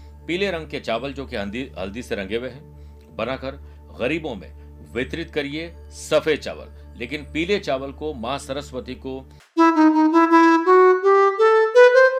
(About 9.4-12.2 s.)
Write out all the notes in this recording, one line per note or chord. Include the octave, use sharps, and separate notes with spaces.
E4
D#4
D#4
E4
E4
F#4
G4
A4
B4
C5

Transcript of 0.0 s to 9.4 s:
पीले रंग के चावल जो कि हल्दी से रंगे हुए हैं बनाकर गरीबों में वितरित करिए सफ़ेद चावल, लेकिन पीले चावल को माँ सरस्वती को